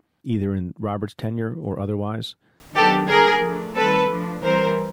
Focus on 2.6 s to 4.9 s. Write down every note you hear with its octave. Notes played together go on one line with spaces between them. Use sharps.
D#3 F#3 B3 D4 G4 A4
D3 G3 A#3 D4 G#4 A#4
F3 A3 D4
D#3 G3 C4 A4 B4
F3 A3 D4
E3 G3 C4 A#4 C5